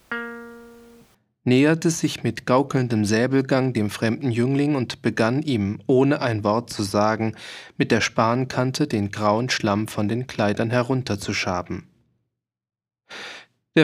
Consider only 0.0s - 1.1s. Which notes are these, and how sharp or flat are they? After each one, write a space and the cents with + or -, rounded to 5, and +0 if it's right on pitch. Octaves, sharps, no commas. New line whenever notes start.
A#3 +10